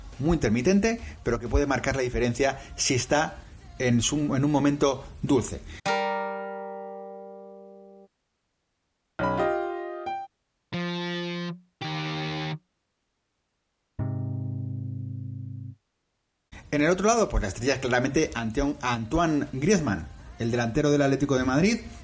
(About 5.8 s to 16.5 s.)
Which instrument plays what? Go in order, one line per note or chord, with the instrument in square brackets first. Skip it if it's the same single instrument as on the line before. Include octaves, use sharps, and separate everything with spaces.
[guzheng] G3 A#4
[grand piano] B1 C#4 B5
F4 G4 D#5
G5
[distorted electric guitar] F3
D#3 G4
[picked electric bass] G#2 C3